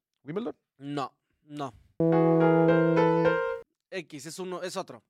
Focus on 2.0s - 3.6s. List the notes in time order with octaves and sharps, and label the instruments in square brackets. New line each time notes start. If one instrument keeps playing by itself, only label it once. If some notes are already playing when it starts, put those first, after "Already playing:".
Already playing: [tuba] E3
[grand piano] F#4 G#4
G#4 A#4
A#4 C5
A4 B4
A#4 C5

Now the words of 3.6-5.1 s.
X, es uno, es otro.